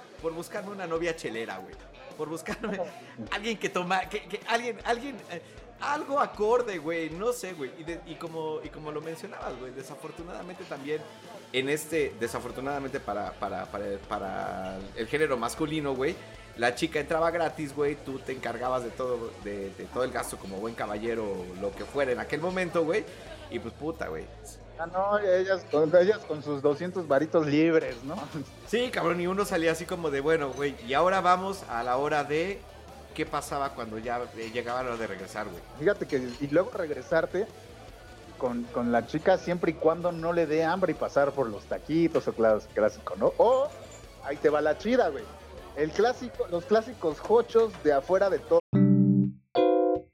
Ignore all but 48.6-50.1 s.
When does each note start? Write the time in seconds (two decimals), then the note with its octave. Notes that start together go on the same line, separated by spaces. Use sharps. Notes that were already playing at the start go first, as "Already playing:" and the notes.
48.73 C3 F#3 G3 D4
49.55 D#4 F#4 B4 C5 F5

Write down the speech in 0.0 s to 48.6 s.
Por buscarme una novia chelera, güey. Por buscarme alguien que toma, que, que alguien, alguien, eh, algo acorde, güey. No sé, güey. Y, de- y como, y como lo mencionabas, güey, desafortunadamente también en este, desafortunadamente para, para, para, para el género masculino, güey, la chica entraba gratis, güey, tú te encargabas de todo, de, de todo el gasto como buen caballero, lo que fuera en aquel momento, güey, y pues puta, güey. Ah, no, ellas con, ellas con sus 200 varitos libres, ¿no? Sí, cabrón, y uno salía así como de, bueno, güey, y ahora vamos a la hora de qué pasaba cuando ya eh, llegaba hora de regresar, güey. Fíjate que, y luego regresarte con, con la chica siempre y cuando no le dé hambre y pasar por los taquitos o clásico, ¿no? O ahí te va la chida, güey. El clásico, los clásicos hochos de afuera de todo.